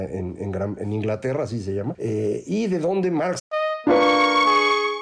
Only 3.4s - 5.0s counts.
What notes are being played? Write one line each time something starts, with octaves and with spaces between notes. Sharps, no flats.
D#5
A#3 D4 F4 B4 C#6
G#4